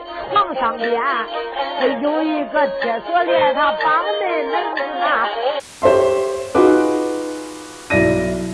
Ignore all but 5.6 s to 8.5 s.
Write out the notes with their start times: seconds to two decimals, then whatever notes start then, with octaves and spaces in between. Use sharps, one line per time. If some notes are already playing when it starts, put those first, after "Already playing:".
5.82 G4 C5 C#5 E5 C6
6.55 D#4 F4 F#4 G#4 B4 D6
7.90 B1 E4 D5 A#6 D#7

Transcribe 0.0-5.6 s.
床上边有一个铁锁链，他绑的能啊，